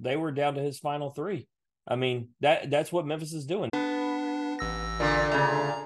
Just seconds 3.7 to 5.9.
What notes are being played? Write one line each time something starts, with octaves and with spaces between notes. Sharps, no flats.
B3 D4
A1 E6 A#6
A#2 D3
C#3 A3 A#5